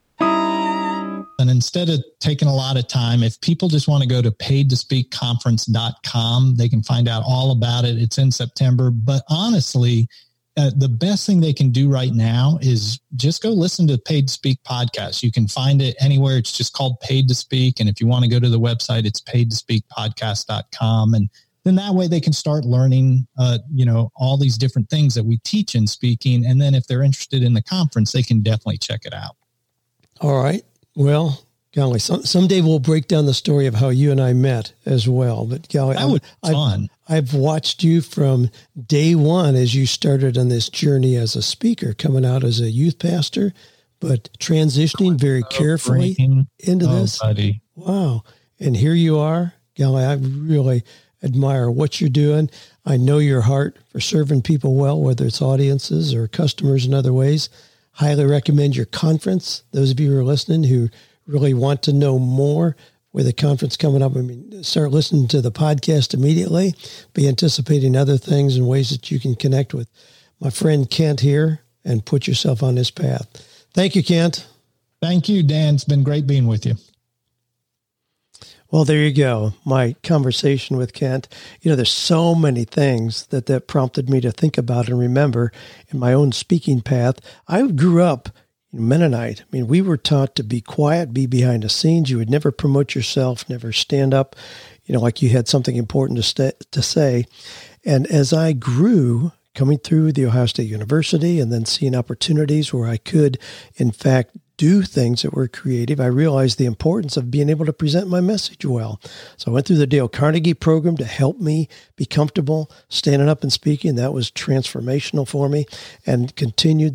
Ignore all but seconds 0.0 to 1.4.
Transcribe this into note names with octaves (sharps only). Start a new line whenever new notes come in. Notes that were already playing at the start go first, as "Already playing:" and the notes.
G3 C#4 D#4 E4 A#5 D#6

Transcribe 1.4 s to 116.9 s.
And instead of taking a lot of time, if people just want to go to paidtospeakconference.com, they can find out all about it. It's in September. But honestly, uh, the best thing they can do right now is just go listen to Paid to Speak podcast. You can find it anywhere. It's just called Paid to Speak. And if you want to go to the website, it's paidtospeakpodcast.com. And then that way they can start learning, uh, you know, all these different things that we teach in speaking. And then if they're interested in the conference, they can definitely check it out. All right. Well, golly, some, someday we'll break down the story of how you and I met as well. But golly, that would be fun. I've watched you from day one as you started on this journey as a speaker, coming out as a youth pastor, but transitioning very carefully into oh, this. Buddy. Wow. And here you are. Golly, I really admire what you're doing. I know your heart for serving people well, whether it's audiences or customers in other ways. Highly recommend your conference. Those of you who are listening who really want to know more with the conference coming up, I mean, start listening to the podcast immediately. Be anticipating other things and ways that you can connect with my friend Kent here and put yourself on this path. Thank you, Kent. Thank you, Dan. It's been great being with you. Well, there you go. My conversation with Kent. You know, there's so many things that that prompted me to think about and remember in my own speaking path. I grew up Mennonite. I mean, we were taught to be quiet, be behind the scenes. You would never promote yourself, never stand up, you know, like you had something important to, st- to say. And as I grew, coming through the Ohio State University and then seeing opportunities where I could, in fact, do things that were creative, I realized the importance of being able to present my message well. So I went through the Dale Carnegie program to help me be comfortable standing up and speaking. That was transformational for me and continued.